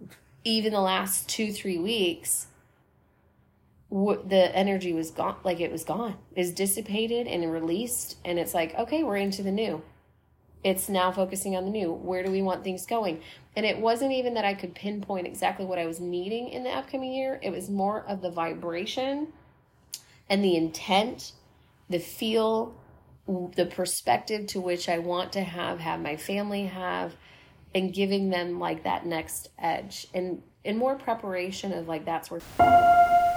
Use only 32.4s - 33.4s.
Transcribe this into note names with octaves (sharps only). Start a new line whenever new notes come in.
F5